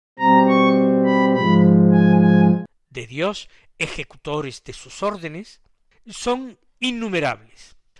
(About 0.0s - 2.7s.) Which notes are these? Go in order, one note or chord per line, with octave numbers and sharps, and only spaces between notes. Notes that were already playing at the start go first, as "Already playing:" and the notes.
B2 G3 C4 A#5
C#6
B5
G#2 F3 G#3 B5
G#5
G#5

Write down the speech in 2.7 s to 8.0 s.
de Dios, ejecutores de sus órdenes, son innumerables,